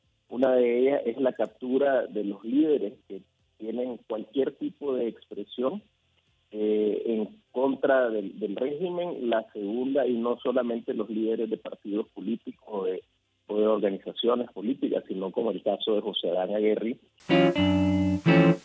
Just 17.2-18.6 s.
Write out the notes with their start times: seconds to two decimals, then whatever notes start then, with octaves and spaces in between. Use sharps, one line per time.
17.29 E3 F#3 C#4 F4
17.56 F#2 D4
18.26 E3 F3 A3 C4 C#4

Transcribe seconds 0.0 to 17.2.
Una de ellas es la captura de los líderes que tienen cualquier tipo de expresión eh, en contra del, régimen. La segunda, y no solamente los líderes de partidos políticos o de, o de organizaciones políticas, sino como el caso de José Adán Aguirre,